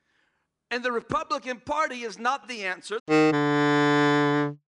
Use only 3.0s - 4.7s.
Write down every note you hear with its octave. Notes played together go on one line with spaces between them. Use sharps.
D#3
D3